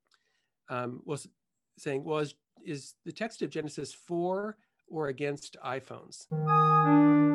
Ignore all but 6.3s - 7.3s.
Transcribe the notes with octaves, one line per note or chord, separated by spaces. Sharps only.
D#3
G#5 D#6
D4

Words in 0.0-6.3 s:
um, well, saying, well, is, is, the text of Genesis for or against iPhones?